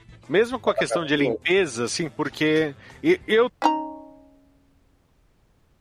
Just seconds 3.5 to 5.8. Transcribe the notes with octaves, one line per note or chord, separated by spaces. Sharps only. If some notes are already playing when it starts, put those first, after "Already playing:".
C#4 D#4 A#5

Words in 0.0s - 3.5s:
Mesmo com a questão de limpeza, assim, porque eu